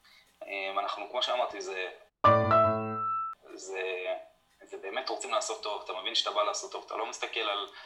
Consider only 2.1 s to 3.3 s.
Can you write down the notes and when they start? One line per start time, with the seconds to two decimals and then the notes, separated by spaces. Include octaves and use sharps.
2.24 A2 D5 D6
2.44 A2
2.51 E5 E6
2.64 A2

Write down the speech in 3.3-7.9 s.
זה, זה באמת רוצים לעשות טוב, אתה מבין שאתה בא לעשות טוב, אתה לא מסתכל על,